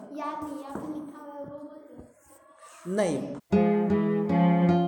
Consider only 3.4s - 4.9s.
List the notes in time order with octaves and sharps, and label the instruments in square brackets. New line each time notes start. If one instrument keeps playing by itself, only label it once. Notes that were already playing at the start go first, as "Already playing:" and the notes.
[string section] F3 [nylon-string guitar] G#3
[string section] E3 [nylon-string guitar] G#3
[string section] F3 [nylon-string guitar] C#4
[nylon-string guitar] F4